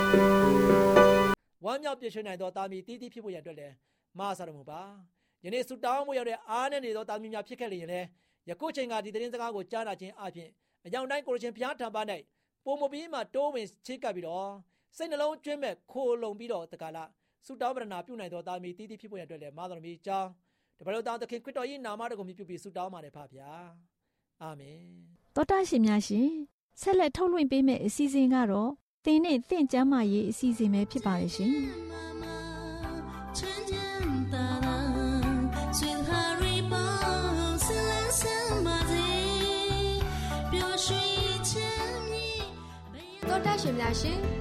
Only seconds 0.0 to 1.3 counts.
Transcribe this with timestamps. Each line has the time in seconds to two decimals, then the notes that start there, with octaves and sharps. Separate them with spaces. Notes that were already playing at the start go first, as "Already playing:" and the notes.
Already playing: G3 B4 D5
0.13 G3
0.42 C#3
0.69 G3
0.96 G3 B4 D5